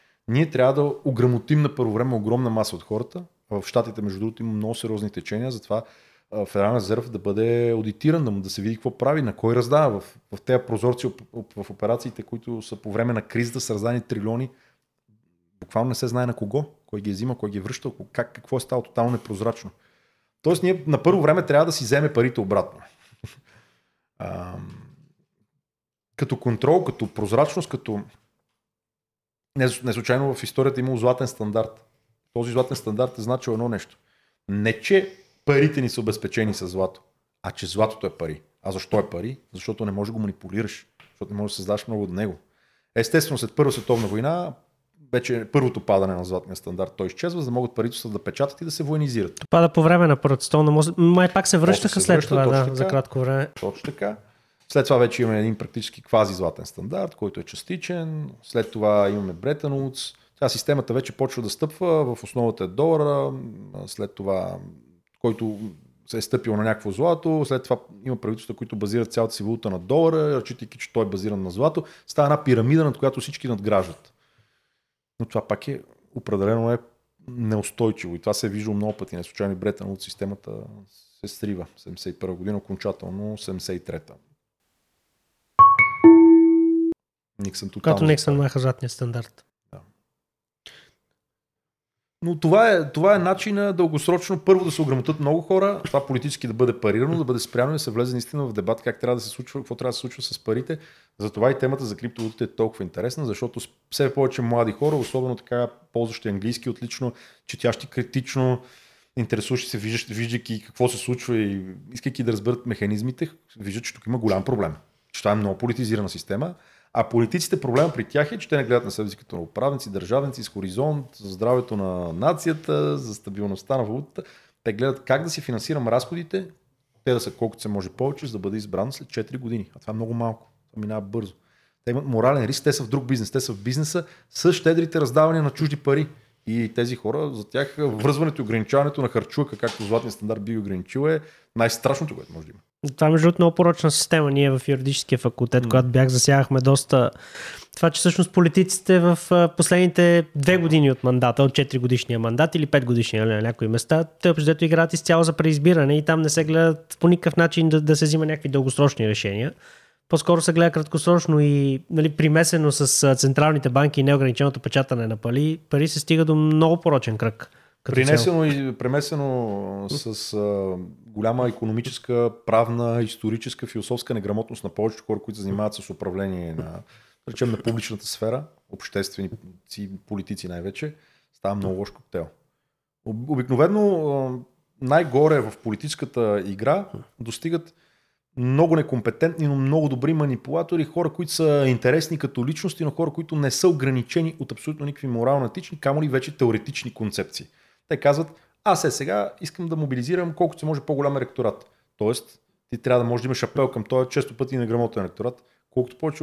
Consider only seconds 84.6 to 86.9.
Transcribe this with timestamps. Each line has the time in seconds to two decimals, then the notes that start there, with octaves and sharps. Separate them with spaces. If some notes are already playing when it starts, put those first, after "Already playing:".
85.59 C#6
85.79 C#7
86.04 E4